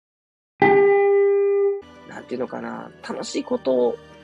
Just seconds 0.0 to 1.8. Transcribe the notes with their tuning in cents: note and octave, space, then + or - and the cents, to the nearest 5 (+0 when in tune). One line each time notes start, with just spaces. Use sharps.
G4 +35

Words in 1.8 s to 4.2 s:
う、なんていうのかな、楽しいことを